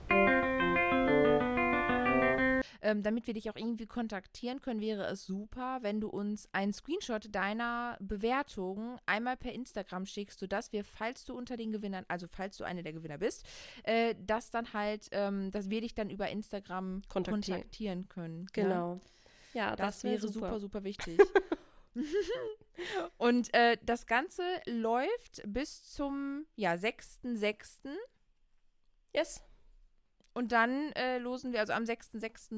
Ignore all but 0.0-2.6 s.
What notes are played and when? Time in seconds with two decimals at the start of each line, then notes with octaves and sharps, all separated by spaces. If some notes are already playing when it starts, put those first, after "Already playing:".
0.10 G3 F4
0.27 C4
0.43 C4
0.59 F3 C5
0.76 F4
0.92 C4
1.08 D3 D4
1.25 B3
1.41 B3
1.57 F4
1.73 D4
1.89 B3
2.06 C3 G4
2.22 C4
2.38 C4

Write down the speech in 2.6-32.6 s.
Ähm, damit wir dich auch irgendwie kontaktieren können, wäre es super, wenn du uns einen Screenshot deiner Bewertung einmal per Instagram schickst, sodass wir, falls du unter den Gewinnern, also falls du eine der Gewinner bist, äh, dass dann halt, ähm, dass wir dich dann über Instagram Kontaktieren. kontaktieren können. ne? Genau. Ja, Das, wär wäre super, super, wichtig. Und äh, das Ganze läuft bis zum ja, 6.6. Yes. Und dann äh, losen wir, also am 6.6.